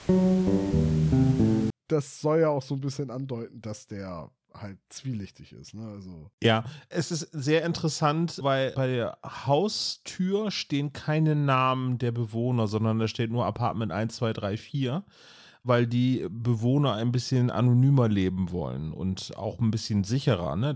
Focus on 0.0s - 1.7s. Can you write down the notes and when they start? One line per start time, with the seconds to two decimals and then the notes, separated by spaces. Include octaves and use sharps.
0.09 F#3
0.47 G2
0.73 D#2
1.12 C3
1.39 A2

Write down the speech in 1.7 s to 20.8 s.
das soll ja auch so ein bisschen andeuten, dass der halt zwielichtig ist. Ne? Also. Ja, es ist sehr interessant, weil bei der Haustür stehen keine Namen der Bewohner, sondern da steht nur Apartment 1, 2, 3, 4 weil die Bewohner ein bisschen anonymer leben wollen und auch ein bisschen sicherer, ne?